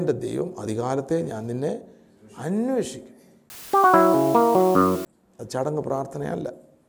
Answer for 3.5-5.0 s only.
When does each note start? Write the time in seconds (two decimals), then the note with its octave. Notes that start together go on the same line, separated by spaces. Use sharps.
3.73 G4
3.84 F#4
3.94 F#3 E4
4.14 C#3
4.35 A#3
4.55 F#3
4.75 F#2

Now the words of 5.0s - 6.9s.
അത് ചടങ്ങ് പ്രാർത്ഥനയല്ല.